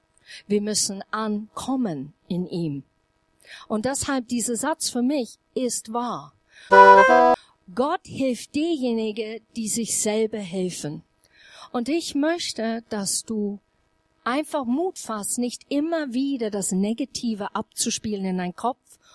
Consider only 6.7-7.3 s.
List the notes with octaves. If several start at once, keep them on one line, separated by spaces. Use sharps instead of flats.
G3 B4
C5
B3 E4